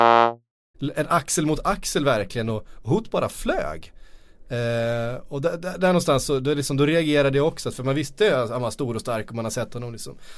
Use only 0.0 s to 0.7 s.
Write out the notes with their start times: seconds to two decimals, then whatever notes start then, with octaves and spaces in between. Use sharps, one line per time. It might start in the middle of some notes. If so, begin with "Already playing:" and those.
Already playing: A#2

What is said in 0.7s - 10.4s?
en axel mot axel verkligen och, och Hutt bara flög. Eh, och där, där, där, någonstans så då, liksom, då reagerade jag också för man visste ju att han var stor och stark och man har sett honom liksom.